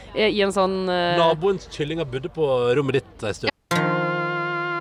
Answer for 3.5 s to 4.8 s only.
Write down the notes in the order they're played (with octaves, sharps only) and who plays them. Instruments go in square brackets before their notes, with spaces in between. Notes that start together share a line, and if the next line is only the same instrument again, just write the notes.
[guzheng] D#3 F3 [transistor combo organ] F4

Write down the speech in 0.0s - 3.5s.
eh, I en sånn uh, Naboens kyllinger bodde på rommet ditt en stund.